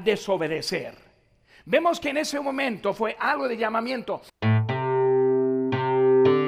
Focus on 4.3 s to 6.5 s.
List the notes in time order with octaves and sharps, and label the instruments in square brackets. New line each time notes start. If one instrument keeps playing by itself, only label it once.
[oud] A2
C3
C3
D3